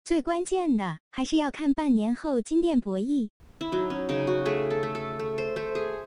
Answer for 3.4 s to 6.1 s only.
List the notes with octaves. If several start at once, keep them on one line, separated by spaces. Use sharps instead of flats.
E4
F#3 D#4
C#4
C#3 D#4
F#4
A3 G#4
A4
A3
A4
A3
C5
A3 C5
G#4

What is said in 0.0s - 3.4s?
最关键的还是要看半年后金殿博弈。